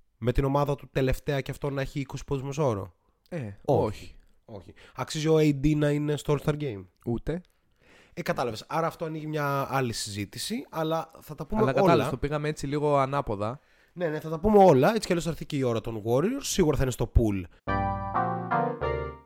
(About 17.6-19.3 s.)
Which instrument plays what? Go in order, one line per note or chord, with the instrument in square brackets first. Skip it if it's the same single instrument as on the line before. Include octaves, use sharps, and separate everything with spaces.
[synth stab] A#1 G2 D5 G5 B5 D7
A#2 F3 C4 F#4 G4
D3 F3 A#3 B3 F4
D2 C3 A#4 D5 A#5 C7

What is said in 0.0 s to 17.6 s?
Με την ομάδα του τελευταία και αυτό να έχει 20 πόντους μεσόωρο. Ε, Όχι. όχι. Όχι. Αξίζει ο AD να είναι στο All-Star Game. Ούτε. Ε, κατάλαβες. Άρα αυτό ανοίγει μια άλλη συζήτηση, αλλά θα τα πούμε Αλλά όλα. κατάλαβε, το πήγαμε έτσι λίγο ανάποδα. Ναι, ναι, θα τα πούμε όλα. Έτσι κι αλλιώς θα έρθει και η ώρα των Warriors. Σίγουρα θα είναι στο pool